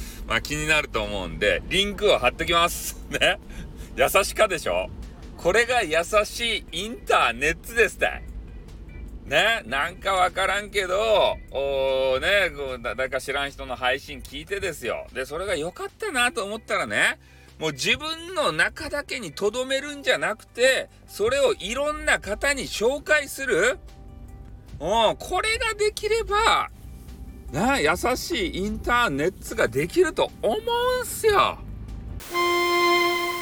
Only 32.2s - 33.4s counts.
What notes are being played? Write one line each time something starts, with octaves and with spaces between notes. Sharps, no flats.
F4 C6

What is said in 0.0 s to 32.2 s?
まあ、気になると思うんで、リンクを貼っときます。ね。優しかでしょ？これが優しいインターネットですって。ね、なんかわからんけど、おね、こう誰か知らん人の配信聞いてですよ。で、それが良かったなと思ったらね、もう自分の中だけに留めるんじゃなくて、それをいろんな方に紹介する。うん、これができれば、な、優しいインターネットができると思うんすよ。